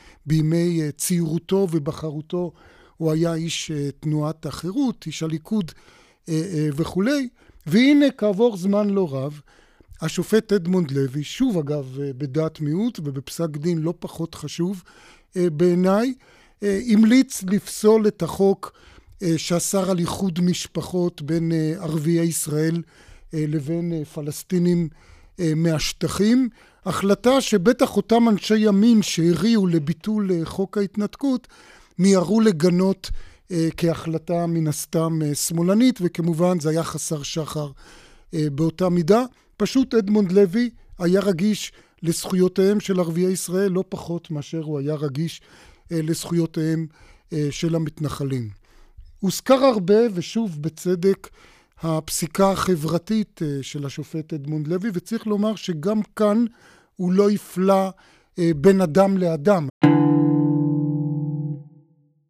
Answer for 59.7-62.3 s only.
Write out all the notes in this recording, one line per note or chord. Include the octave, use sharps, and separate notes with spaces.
D3 E3